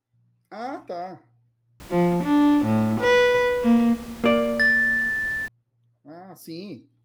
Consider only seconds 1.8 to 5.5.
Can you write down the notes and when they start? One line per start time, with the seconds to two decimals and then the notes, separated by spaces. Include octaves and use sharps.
1.91 F3
2.23 D4
2.65 A2
3.00 B4
3.63 A#3
4.24 A#3 D5
4.60 A6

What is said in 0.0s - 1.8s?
Ah, tá.